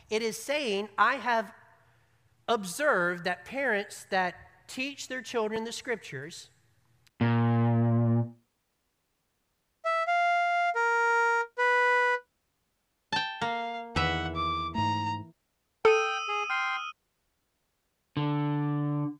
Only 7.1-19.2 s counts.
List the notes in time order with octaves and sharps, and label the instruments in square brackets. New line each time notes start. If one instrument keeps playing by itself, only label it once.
[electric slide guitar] A#2
[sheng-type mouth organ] E5
F5
A#4
B4
[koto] G5 A5
[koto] A#3 [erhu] F5
[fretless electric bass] E2 D#3 [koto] E3 E5 [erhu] F#5
[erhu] D6
[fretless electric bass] G#2 A3 [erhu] A#5
[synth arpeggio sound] A4 [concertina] G5 [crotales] D#6 E6 D#7
[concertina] G#4
[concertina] G5 C6 [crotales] F6
[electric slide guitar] D3